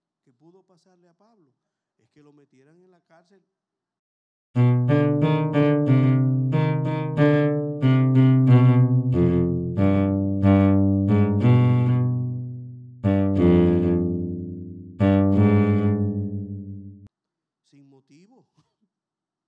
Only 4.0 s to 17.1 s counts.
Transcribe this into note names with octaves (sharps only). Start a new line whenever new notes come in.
B2
D3
D#3
D3
C3
D#3
D#3
D3
C3
C3
B2
F2
G2
G2
G#2
B2
G2
F2
G2
G#2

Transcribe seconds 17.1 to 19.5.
sin motivo.